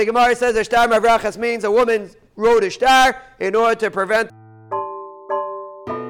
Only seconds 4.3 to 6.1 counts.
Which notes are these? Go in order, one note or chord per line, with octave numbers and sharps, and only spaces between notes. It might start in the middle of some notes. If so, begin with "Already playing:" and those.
Already playing: A2
G4 D5 A5 C6
G4 D5 A5 C6
B2 B3 F4 A4 E5 B5